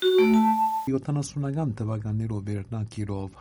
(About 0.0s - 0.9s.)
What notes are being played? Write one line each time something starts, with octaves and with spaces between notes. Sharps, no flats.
F#4
A3
A5